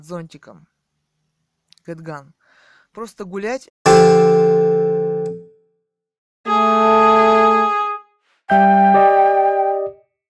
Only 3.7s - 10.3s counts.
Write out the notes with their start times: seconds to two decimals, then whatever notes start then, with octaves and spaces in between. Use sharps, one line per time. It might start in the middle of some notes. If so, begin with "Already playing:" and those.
3.86 D3 F3 G4 A4
6.47 A3 G#4
8.50 G3 E5 G5 G6
8.94 G4 D5 D#5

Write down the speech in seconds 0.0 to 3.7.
зонтиком. Кэтган. Просто гулять